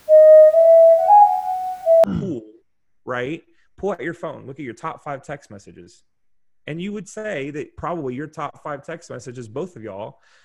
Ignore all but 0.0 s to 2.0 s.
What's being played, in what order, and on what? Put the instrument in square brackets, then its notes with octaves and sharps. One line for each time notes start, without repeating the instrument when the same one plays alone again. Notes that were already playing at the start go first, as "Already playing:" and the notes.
[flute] D#5
E5
F#5
G#5
F#5
F#5
E5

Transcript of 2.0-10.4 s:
pool right pull out your phone look at your top five text messages and you would say that probably your top five text messages both of y'all